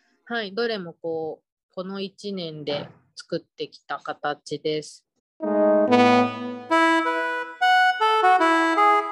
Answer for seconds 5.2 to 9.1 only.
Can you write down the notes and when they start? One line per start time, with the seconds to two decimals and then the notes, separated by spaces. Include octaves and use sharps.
5.42 G#3 A3 D#4
5.88 A2 B3
6.71 E4
7.05 B4
7.61 F#5
8.01 A4
8.23 F#4
8.40 E4
8.77 G#4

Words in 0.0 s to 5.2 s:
はい、どれもこうこの1年で作ってきた形です。